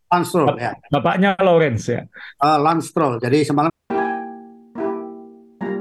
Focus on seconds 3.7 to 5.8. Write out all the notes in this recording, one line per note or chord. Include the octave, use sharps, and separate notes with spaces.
A#3 E4 G4 G5
G#5
G5
A#3 E4 G4
G3 A#3 F4 A#5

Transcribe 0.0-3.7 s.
Lance Stroll ya. Bapaknya Lawrence ya. Uh. Jadi semalam